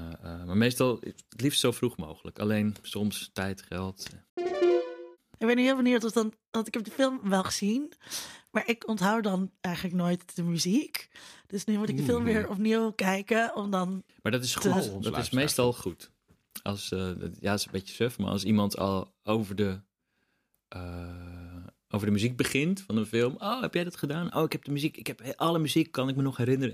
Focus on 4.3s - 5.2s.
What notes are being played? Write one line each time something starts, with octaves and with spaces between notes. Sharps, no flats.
F4
F#4
D5
F4
B4